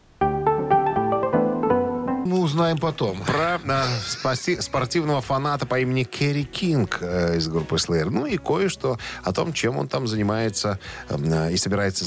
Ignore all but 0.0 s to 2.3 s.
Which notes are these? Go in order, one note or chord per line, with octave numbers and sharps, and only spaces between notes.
D2 G4 G5
A4 A5
D3 F#3 C4
G4 G5
A5
A2 G4 G5
D5
C5
E3 A3 B3 D4 B4
A4
F#2 B3 B4
B3 C4 D4 C5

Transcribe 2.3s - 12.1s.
мы узнаем потом? про э, спаси- спортивного фаната по имени Керри Кинг э, из группы Slayer. Ну и кое-что о том, чем он там занимается э, и собирается